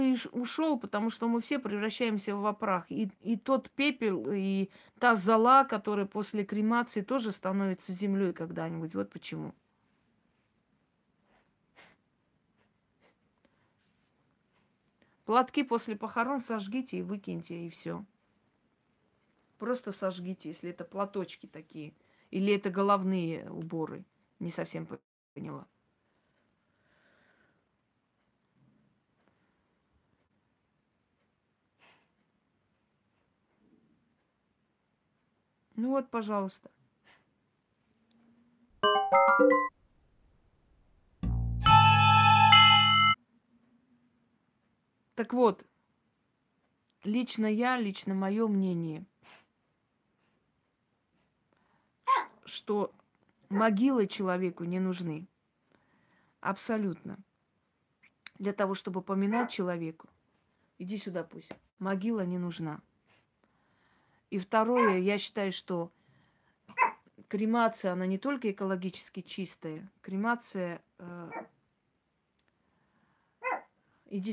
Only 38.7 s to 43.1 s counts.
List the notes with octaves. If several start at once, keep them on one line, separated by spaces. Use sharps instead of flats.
G#4 D#5 C6 D6 G6 F#7
G5
C#5 G5 A#5 D#6 E6 C7
B5 D6 F6
D4 B4 C5
C6 B6
A#1
G#2 D3 G#5 A5 E6
E6 C7 F#7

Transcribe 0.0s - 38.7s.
и ушел, потому что мы все превращаемся в прах. И, и тот пепел, и та зола, которая после кремации тоже становится землей когда-нибудь. Вот почему. Платки после похорон сожгите и выкиньте, и все. Просто сожгите, если это платочки такие. Или это головные уборы. Не совсем поняла. Ну вот, пожалуйста.